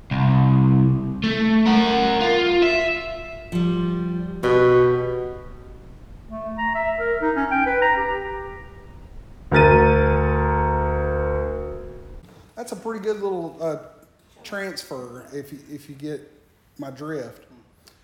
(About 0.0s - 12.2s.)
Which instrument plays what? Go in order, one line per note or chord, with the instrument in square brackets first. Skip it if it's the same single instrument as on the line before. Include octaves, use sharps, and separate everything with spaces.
[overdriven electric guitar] C2
A3
A#4 F#5
F4
E5
[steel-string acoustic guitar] F3 G3
[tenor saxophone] B2 [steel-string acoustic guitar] G4 C#5
[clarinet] A3
A#5
E5
A#4
D#4
C#4
G5
B4
A#5
G4
[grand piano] D2 A#4 A6 D#7